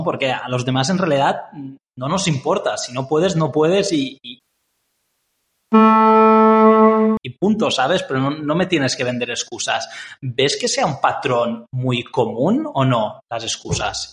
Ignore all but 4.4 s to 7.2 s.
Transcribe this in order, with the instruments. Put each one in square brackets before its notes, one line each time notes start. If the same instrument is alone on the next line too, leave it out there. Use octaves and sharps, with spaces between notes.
[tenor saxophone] A3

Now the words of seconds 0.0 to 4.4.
Porque a los demás en realidad no nos importa. Si no puedes, no puedes y,